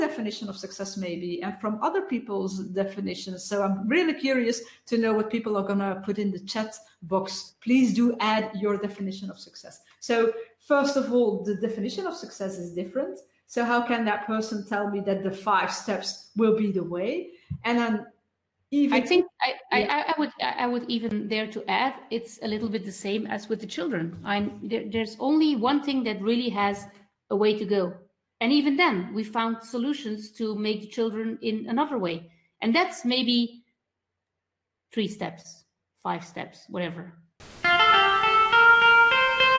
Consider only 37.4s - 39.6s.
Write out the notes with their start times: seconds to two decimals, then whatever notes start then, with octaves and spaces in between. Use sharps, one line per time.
37.64 F4
37.79 A4
37.94 G4
38.23 A4
38.53 A#4
38.82 A#4
39.11 C5
39.40 C5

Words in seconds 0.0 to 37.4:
definition of success, maybe, and from other people's definitions? So, I'm really curious to know what people are going to put in the chat box. Please do add your definition of success. So, first of all, the definition of success is different. So, how can that person tell me that the five steps will be the way? And then even, I think I, yeah. I, I, would I would even dare to add it's a little bit the same as with the children. I there, there's only one thing that really has a way to go, and even then we found solutions to make the children in another way, and that's maybe three steps, five steps, whatever.